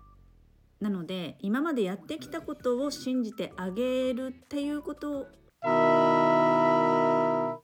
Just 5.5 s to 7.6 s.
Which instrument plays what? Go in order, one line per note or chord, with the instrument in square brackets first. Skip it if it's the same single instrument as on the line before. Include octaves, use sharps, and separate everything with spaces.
[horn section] B2 D#3 E4 A#4 E5 B5